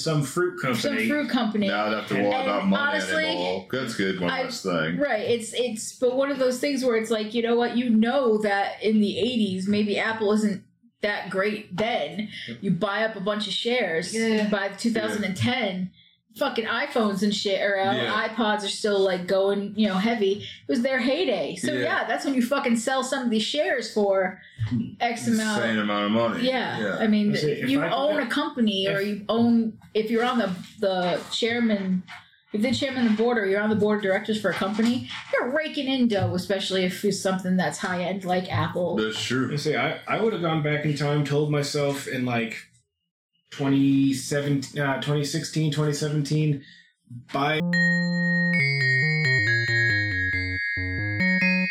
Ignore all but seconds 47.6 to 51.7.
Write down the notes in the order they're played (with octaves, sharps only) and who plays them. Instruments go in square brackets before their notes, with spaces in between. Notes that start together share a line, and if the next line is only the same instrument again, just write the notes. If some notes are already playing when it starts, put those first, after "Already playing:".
Already playing: [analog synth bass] F3
[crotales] A#6
C#7
[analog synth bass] C#3 [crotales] C7
[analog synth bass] C3 [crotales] A#6
[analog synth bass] D#3
[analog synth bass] C3 [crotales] A#6
[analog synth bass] G#2
[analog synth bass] A#2 [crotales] G#6
[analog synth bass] A#2 [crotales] A#6
[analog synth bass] G#2 [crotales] A#6
[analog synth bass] F#2 [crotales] A#6
[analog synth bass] F#2 [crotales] C7
[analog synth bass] F#2
G#2
[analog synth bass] F#3 [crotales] A#6 C#7
[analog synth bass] F#3 [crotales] C7 D#7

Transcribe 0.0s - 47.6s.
some fruit company. Some fruit company. Now I'd have to worry about money honestly, anymore. That's good. One I- less thing. Right. It's it's but one of those things where it's like, you know what, you know that in the eighties maybe Apple isn't that great then. You buy up a bunch of shares Yeah. by two thousand and ten. Fucking iPhones and shit are out. Yeah. iPods are still like going, you know, heavy. It was their heyday. So Yeah. yeah, that's when you fucking sell some of these shares for X amount. Insane amount of money. Yeah. I mean, I you I own a company, or if- you own if you're on the the chairman. If the chairman of the board or you're on the board of directors for a company, you're raking in dough, especially if it's something that's high end like Apple. That's true. You see, I, I would have gone back in time, told myself in like 2017, uh, 2016, 2017, buy